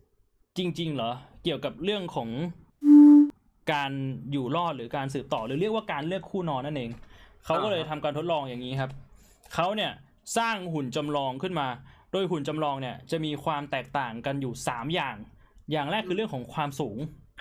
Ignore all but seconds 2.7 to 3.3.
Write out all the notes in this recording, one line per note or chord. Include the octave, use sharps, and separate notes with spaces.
D4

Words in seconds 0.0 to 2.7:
จริง ๆ เหรอเกี่ยวกับเรื่องของ